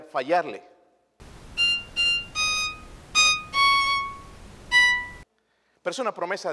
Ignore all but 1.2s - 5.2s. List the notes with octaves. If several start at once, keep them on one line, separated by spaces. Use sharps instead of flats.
F6
F6
D#6
D#6
C#6
B5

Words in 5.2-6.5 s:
Pero es una promesa